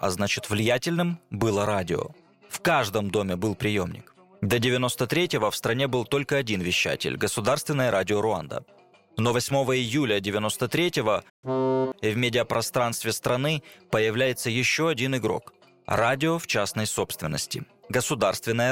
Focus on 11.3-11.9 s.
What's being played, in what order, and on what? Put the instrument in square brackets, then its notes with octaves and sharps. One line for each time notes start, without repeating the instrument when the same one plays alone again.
[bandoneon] C3